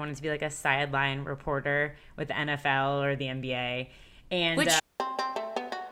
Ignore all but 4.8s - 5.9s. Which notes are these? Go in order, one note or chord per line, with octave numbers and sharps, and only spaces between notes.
C4
C4
A3
B3
F#4